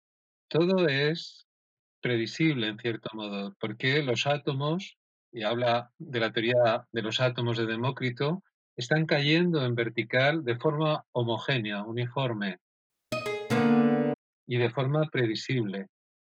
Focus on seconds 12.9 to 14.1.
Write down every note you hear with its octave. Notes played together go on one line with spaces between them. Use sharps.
D#5
G#4
D3 A#3 B3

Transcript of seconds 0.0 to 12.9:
todo es previsible en cierto modo, porque los átomos y habla de la teoría de los átomos de Demócrito, están cayendo en vertical de forma homogénea, uniforme